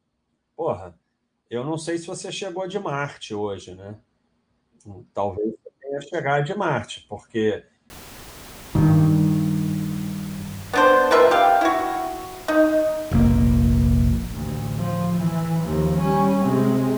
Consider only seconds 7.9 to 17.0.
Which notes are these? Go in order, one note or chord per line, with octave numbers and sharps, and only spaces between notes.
G2 D#3
B3 D4 C5
A#3 F4 B4 E5
G4 F5
E4 F#4
D#4
F1 A#1 A#3
A1 D2
F3
E3
D#2 F3
G3 C#4
C3 G#3